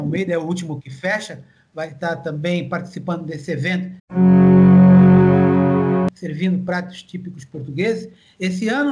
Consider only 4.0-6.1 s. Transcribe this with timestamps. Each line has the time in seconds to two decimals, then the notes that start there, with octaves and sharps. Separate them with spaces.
4.14 F#2 C#3 F#3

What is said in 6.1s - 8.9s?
servindo pratos típicos portugueses. Esse ano